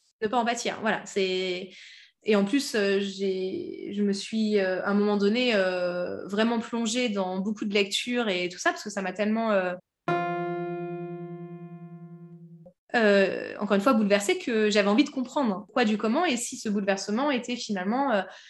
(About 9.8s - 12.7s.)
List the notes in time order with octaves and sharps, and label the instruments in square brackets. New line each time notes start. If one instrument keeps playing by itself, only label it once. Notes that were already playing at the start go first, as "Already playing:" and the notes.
[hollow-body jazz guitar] E3 F3 [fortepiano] F4